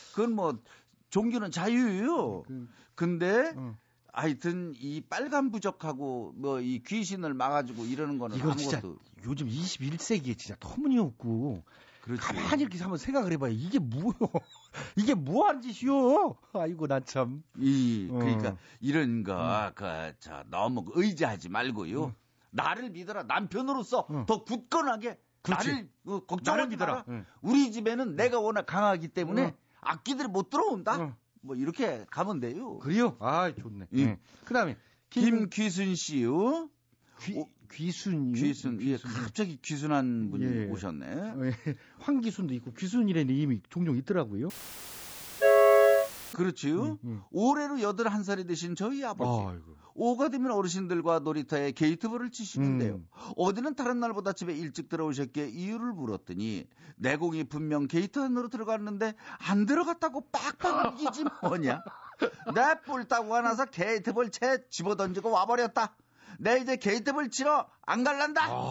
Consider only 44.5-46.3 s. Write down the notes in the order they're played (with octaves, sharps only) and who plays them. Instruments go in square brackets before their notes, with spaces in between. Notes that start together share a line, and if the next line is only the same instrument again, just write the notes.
[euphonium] G#4 [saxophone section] C#5 [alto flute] E5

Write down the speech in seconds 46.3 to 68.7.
그렇지요. 올해로 81살이 되신 저희 아버지. 아이고. 오가 되면 어르신들과 놀이터에 게이트볼을 치시는데요. 음. 어제는 다른 날보다 집에 일찍 들어오셨기에 이유를 물었더니 내공이 분명 게이트 안으로 들어갔는데 안 들어갔다고 빡빡 이기지 뭐냐. 내 뿔따구 화나서 게이트볼 채 집어던지고 와버렸다. 내 이제 게이트볼 치러 안 갈란다.